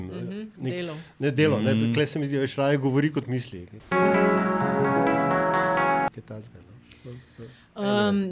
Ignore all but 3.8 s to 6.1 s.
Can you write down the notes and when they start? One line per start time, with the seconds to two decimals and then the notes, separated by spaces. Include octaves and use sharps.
3.91 F#3 C#4
4.02 G#3
4.13 F#3 E4
4.37 F#3
4.61 C#3 F#3
4.79 C#3
4.85 C#4
4.96 E3
5.07 E4
5.31 F#3
5.54 F#3
5.77 C#4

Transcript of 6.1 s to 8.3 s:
Tazga, no? No, no. Um,